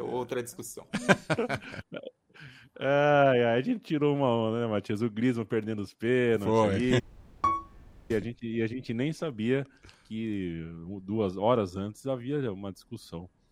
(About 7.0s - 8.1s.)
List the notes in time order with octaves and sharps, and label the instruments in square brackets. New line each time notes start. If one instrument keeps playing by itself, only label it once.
[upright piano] C#6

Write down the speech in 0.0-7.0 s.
é outra discussão. Ai, ai, a gente tirou uma onda, né, Matias? O Griezmann perdendo os pênaltis